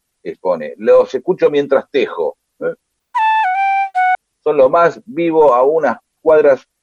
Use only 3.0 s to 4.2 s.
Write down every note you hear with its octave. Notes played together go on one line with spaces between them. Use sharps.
B5
A5
F#5
G5
F#5